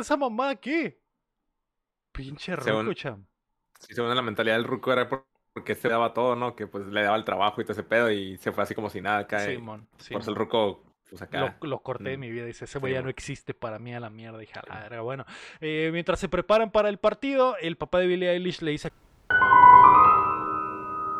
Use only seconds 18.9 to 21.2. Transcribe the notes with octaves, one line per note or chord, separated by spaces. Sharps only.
F#6
C6
B5
B5
C6
D6
D#6
E6